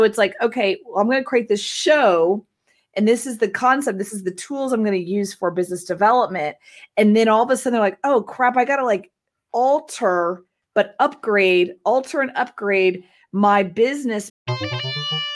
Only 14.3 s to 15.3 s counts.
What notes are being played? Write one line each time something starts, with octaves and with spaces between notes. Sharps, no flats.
B2 C5
G#2
D5
B2 C5
C3 D5
D3
D#3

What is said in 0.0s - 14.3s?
it's like okay well, i'm going to create this show and this is the concept this is the tools i'm going to use for business development and then all of a sudden they're like oh crap i got to like alter but upgrade alter and upgrade my business